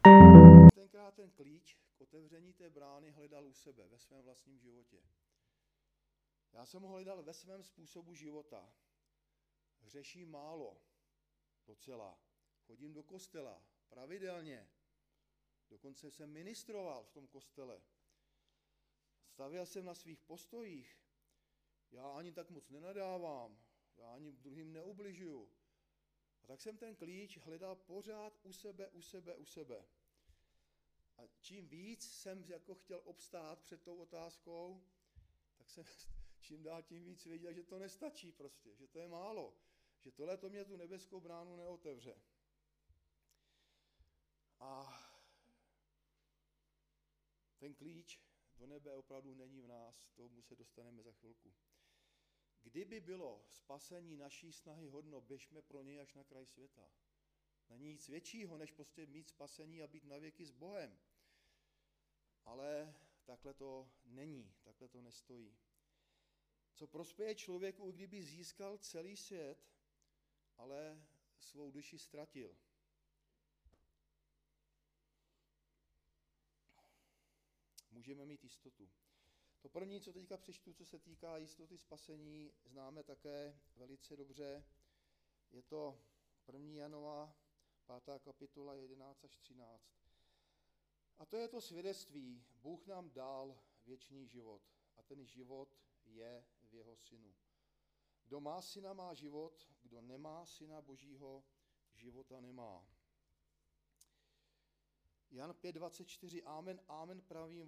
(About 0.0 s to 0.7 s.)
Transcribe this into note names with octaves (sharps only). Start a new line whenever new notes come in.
G3 A#5
F2
E3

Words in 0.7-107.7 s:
tenkrát ten klíč k otevření té brány hledal u sebe, ve svém vlastním životě. Já jsem ho hledal ve svém způsobu života. Hřeším málo, docela. Chodím do kostela, pravidelně. Dokonce jsem ministroval v tom kostele. Stavěl jsem na svých postojích. Já ani tak moc nenadávám, já ani druhým neubližuju. A tak jsem ten klíč hledal pořád u sebe, u sebe, u sebe. A čím víc jsem jako chtěl obstát před tou otázkou, tak jsem čím dál tím víc věděl, že to nestačí prostě, že to je málo, že tohle to mě tu nebeskou bránu neotevře. A ten klíč do nebe opravdu není v nás, tomu se dostaneme za chvilku. Kdyby bylo spasení naší snahy hodno, běžme pro něj až na kraj světa. Není nic většího, než prostě mít spasení a být navěky s Bohem. Ale takhle to není, takhle to nestojí. Co prospěje člověku, kdyby získal celý svět, ale svou duši ztratil. Můžeme mít jistotu. To první, co teďka přečtu, co se týká jistoty spasení, známe také velice dobře. Je to 1. Janova, 5. kapitola 11 až 13. A to je to svědectví. Bůh nám dal věčný život a ten život je v jeho synu. Kdo má syna, má život, kdo nemá syna božího, života nemá. Jan 5.24. Amen, amen pravím